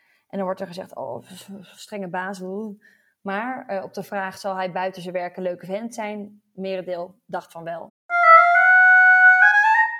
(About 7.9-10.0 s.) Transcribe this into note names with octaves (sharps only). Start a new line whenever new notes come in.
F5
E5
F5
F#5
G#5
G#5
A5
A#5